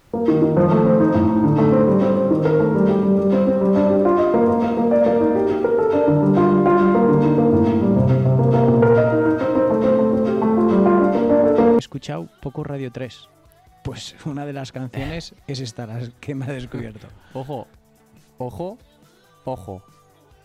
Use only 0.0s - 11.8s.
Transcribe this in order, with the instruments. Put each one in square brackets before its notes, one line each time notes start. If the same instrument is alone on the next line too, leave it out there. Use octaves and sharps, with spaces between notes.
[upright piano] A#3
D#3
D#3
F3
A3
C4
D#4
A2
D#4
D3
A3
C4
G3
C4
C4
D#3
A#4
A3
G3
G4
G3
G3
C4
C4
G3
D4
G4
F4
D#5
A#3
A#3
A#3
A#3
D5
A#3
D#4
G4
G4
A#4
A4
D4
D3
G3
F4
G3
F4
G3
A#3
D3
D#4
A#3
A2
A2
G3
C3
C3
C3
A#3
A#3
A#2
A#4
D#5
D#4
D#4
C4
C4
A3
C4
A3
C4
G4
A3
F4
G3
F4
D4
A#3
D4
A4
A#3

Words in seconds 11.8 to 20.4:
he escuchado poco Radio 3. Pues una de las canciones es esta, la que me ha descubierto. Ojo, ojo, ojo.